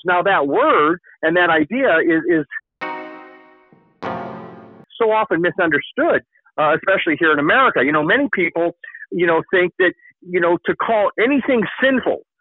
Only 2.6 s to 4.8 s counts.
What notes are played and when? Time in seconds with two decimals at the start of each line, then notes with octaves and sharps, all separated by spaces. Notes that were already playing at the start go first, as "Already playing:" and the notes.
2.81 C4 D#4 F#4
4.03 F#2 A2 C3 F3